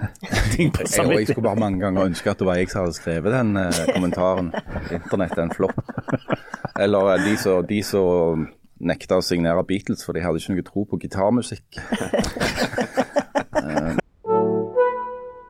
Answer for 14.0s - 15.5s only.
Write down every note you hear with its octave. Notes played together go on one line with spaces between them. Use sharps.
A2 F#3 A3 A4
B4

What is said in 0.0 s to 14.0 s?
ting på Jeg, jeg skulle bare mange ganger ønske at det var jeg som hadde skrevet den eh, kommentaren. Internett er en flopp. Eller eh, de som nekta å signere Beatles, for de hadde ikke noe tro på gitarmusikk.